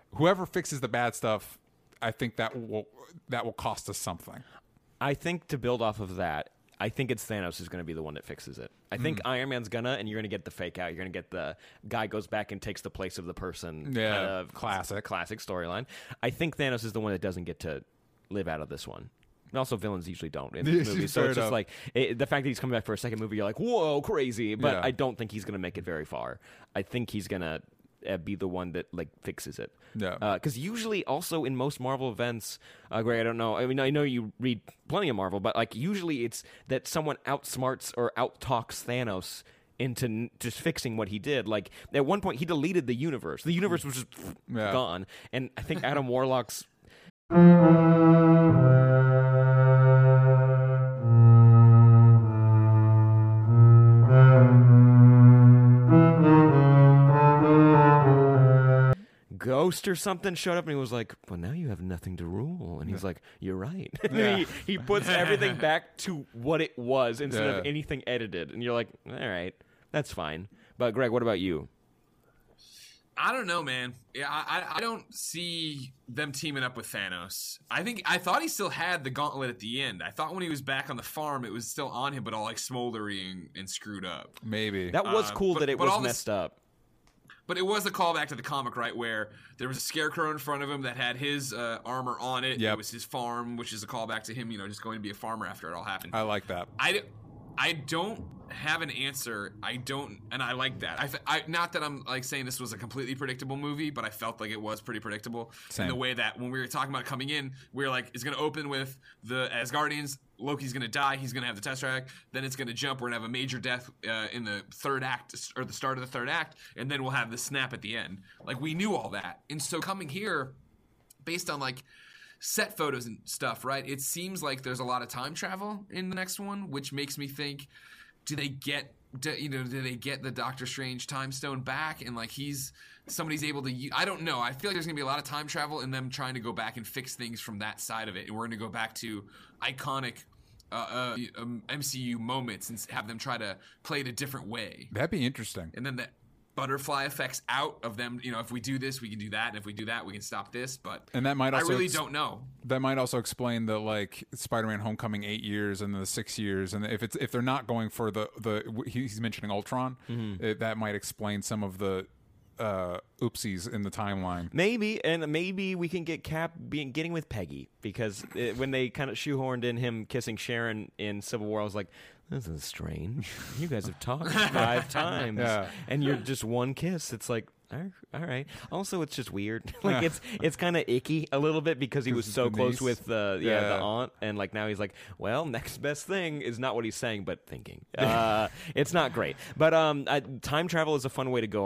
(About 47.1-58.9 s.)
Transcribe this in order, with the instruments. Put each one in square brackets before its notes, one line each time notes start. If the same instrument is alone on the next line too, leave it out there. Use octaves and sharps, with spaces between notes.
[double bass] F3
E3
C3
A#2
A2
A#2
C3
B2
B2
E3
D#3
C#3
D3
D#3
D3
C#3
C3